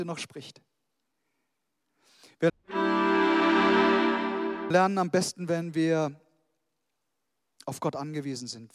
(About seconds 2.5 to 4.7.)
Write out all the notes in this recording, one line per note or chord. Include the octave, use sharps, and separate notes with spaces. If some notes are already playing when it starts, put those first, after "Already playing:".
G3 A#3 D4 E4 G4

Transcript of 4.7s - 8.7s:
lernen am besten, wenn wir auf Gott angewiesen sind,